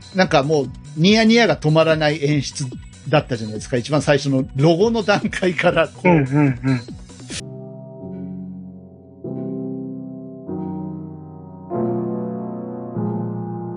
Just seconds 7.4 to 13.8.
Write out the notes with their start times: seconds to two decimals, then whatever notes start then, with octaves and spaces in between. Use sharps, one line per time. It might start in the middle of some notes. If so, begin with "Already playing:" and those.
Already playing: C3 D#3 G3
8.00 F#2 C#3 F#3
9.24 C3 E3 G3 C4
10.47 F#2 D#3 F#3
11.70 B2 F#3 A3 C#4 F4
12.95 A#2 F3 G#3